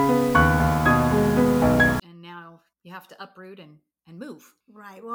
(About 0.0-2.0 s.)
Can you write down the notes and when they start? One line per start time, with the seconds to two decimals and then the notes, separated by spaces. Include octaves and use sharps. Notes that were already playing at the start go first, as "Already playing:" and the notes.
Already playing: C#3 B5
0.09 B3
0.35 D#2 C#6 F#6
0.60 D#2
0.86 B2 D#6 G#6
1.11 G#3
1.37 B3
1.62 B1
1.80 G#6